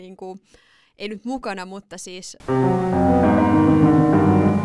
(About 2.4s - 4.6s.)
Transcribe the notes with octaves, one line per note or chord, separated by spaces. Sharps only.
C3
F#3
F#3
F2
B3
G#2
G#2
D#3
D#3
D3
D3
G2
F#3
G#3